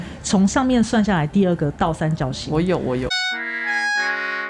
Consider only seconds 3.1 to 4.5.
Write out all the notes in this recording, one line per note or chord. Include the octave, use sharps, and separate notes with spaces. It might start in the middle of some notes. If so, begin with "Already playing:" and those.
Already playing: F#5
A#3 E4
G#5
G#3 C#4 F#4